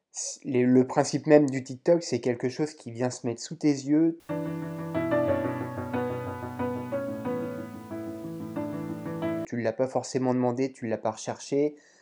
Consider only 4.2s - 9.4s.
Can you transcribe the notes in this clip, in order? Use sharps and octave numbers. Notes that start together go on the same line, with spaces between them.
E3 D4
E3
E3
E3
B2 E4
B2 D4 D5
B2 C#4 C#5
B2
B2
B2
B2 B3 B4
B2
B2
B2
B2 B3 B4
B2
A2 C#4 C#5
A2
E3 B3 B4
A2
A2
A2
A2 E4
A2
E3
A2
A2 D4
E3
A2
E3
A2 E4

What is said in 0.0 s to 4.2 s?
le principe même du TikTok, c'est quelque chose qui vient se mettre sous tes yeux.